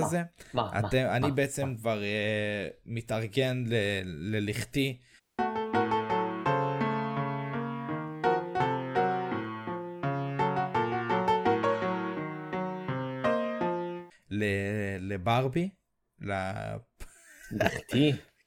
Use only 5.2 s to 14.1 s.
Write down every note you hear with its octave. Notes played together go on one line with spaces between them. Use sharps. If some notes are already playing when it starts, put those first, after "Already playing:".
A3 F#4
A4
A2 F#4 A#4
A4
F#3 A4
C#3 A4 C5
A3
C#3
A#3
D#3
F3 F#4 A#4
F#4
C3 A4
F#3 F#4 A#4
A2
F3
C#3
F#3 A4
F#4
A#2 A4
F#4
F#3 A4
A4
A2 F#4 A#4
A#4 C#5
F#3
D#3
F#3
C3
A#3 C5 D#5
F3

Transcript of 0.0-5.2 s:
הזה, מה, מה, אתם, אני מה, בעצם מה? כבר אה, מתארגן ל- ללכתי